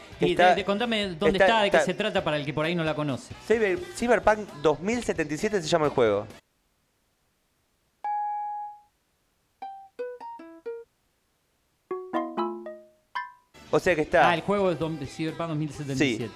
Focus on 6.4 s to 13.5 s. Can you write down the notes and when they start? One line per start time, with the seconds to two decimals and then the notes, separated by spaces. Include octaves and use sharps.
8.04 G#5
9.62 G5
9.99 B4
10.20 A#5
10.39 E4
10.66 A#4
11.91 F#4
12.13 B3 E4 D#5 F5 C6
12.37 A3 F4 G#5 B5 E6
12.66 D#5
13.15 B5 C6 G6 A6 C7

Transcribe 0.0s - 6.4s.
Y está, contame dónde está- está, de qué está- se trata para el que por ahí no la conoce. Cyber- Cyberpunk 2077 se llama el juego.